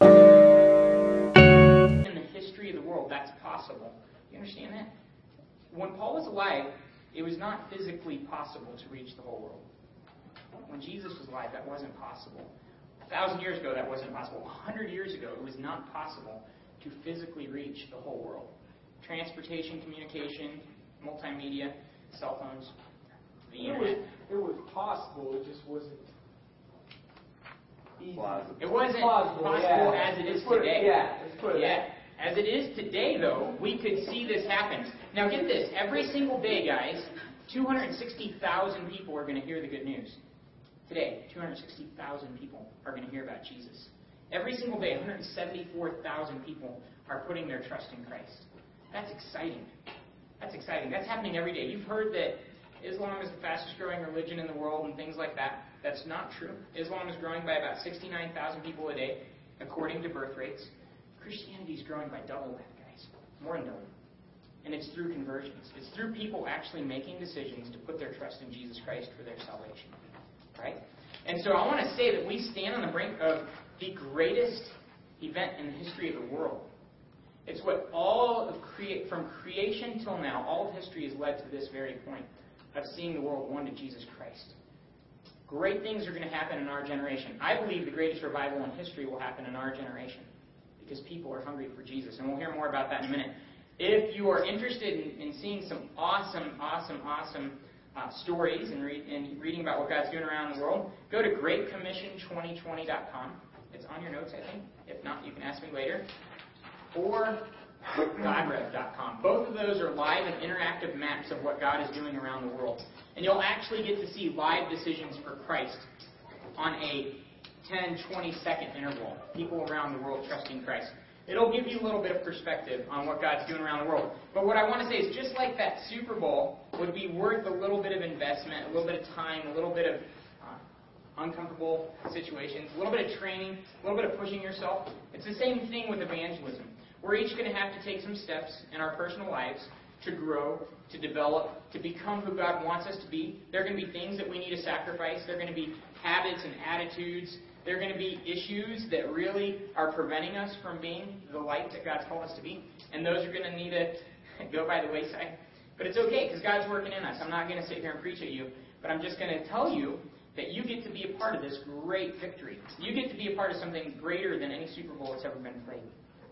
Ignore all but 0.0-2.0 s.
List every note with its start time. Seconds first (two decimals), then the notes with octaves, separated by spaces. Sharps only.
0.01 D#3 F#3 G#3 D5
1.36 E2 D3 A3 F#4 C#5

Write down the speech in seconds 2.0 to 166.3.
in the history of the world, that's possible. You understand that? When Paul was alive, it was not physically possible to reach the whole world. When Jesus was alive, that wasn't possible. A thousand years ago, that wasn't possible. A hundred years ago, it was not possible to physically reach the whole world. Transportation, communication, multimedia, cell phones, the It was, it was possible, it just wasn't easy. Plausible. It wasn't Plausible, possible yeah. as it is Let's it- today. yeah, let's put it Yeah. As it is today, though, we could see this happen. Now, get this. Every single day, guys, 260,000 people are going to hear the good news. Today, 260,000 people are going to hear about Jesus. Every single day, 174,000 people are putting their trust in Christ. That's exciting. That's exciting. That's happening every day. You've heard that Islam is the fastest growing religion in the world and things like that. That's not true. Islam is growing by about 69,000 people a day, according to birth rates. Christianity is growing by double that, guys. More than double. And it's through conversions. It's through people actually making decisions to put their trust in Jesus Christ for their salvation. Right? And so I want to say that we stand on the brink of the greatest event in the history of the world. It's what all of create from creation till now, all of history has led to this very point of seeing the world one to Jesus Christ. Great things are going to happen in our generation. I believe the greatest revival in history will happen in our generation because people are hungry for Jesus. And we'll hear more about that in a minute. If you are interested in, in seeing some awesome, awesome, awesome uh, stories and, and reading about what God's doing around the world, go to GreatCommission2020.com. It's on your notes, I think. If not, you can ask me later. Or GodRev.com. Both of those are live and interactive maps of what God is doing around the world. And you'll actually get to see live decisions for Christ on a 10, 20 second interval. People around the world trusting Christ. It'll give you a little bit of perspective on what God's doing around the world. But what I want to say is just like that Super Bowl would be worth a little bit of investment, a little bit of time, a little bit of uh, uncomfortable situations, a little bit of training, a little bit of pushing yourself. It's the same thing with evangelism. We're each going to have to take some steps in our personal lives to grow, to develop, to become who God wants us to be. There are going to be things that we need to sacrifice. There are going to be habits and attitudes. There are going to be issues that really are preventing us from being the light that God's called us to be. And those are going to need to go by the wayside. But it's okay because God's working in us. I'm not going to sit here and preach at you, but I'm just going to tell you that you get to be a part of this great victory. You get to be a part of something greater than any Super Bowl that's ever been played.